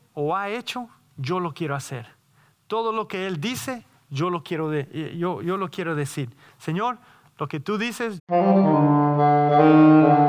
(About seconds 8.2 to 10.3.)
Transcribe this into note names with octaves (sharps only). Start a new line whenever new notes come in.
F3
G3
G3
D#3
D3
D3
D3
D#3
D3